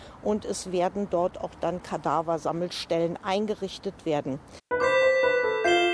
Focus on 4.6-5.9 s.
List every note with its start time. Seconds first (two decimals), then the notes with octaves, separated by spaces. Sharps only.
4.71 B4
4.80 C5 D6 G6 B6
5.02 C5
5.23 B4
5.43 A4
5.64 F4 G6 C7 E7 G7